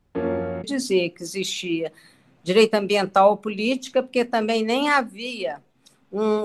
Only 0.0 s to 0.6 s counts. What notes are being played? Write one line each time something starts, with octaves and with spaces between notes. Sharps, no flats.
F#2 F3 A#3 C#4